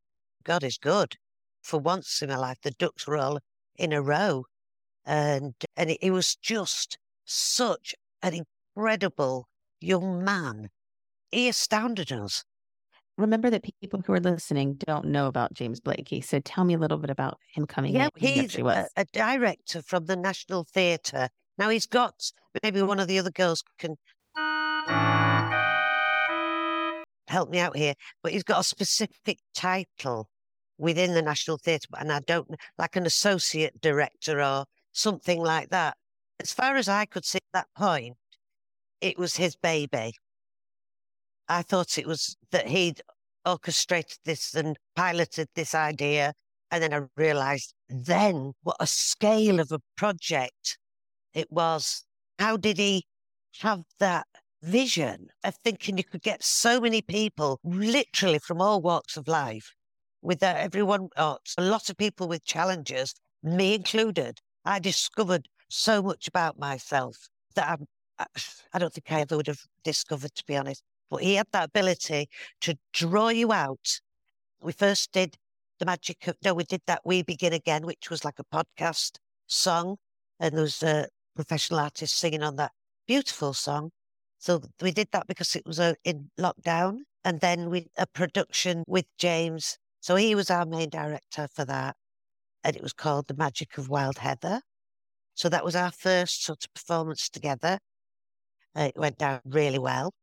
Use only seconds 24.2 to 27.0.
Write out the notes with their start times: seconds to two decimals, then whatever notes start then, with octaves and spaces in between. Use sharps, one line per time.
24.36 D#4 F#6
24.87 A2 E3 C#4 D4 F#6 A#6
25.51 D#5 F#5 G5
26.28 E4 D#5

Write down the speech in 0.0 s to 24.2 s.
God is good. For once in my life, the ducks were all in a row. And, and it, it was just such an incredible young man. He astounded us. Remember that people who are listening don't know about James Blakey. So tell me a little bit about him coming yeah, in. He's he a, a director from the National Theatre. Now he's got, maybe one of the other girls can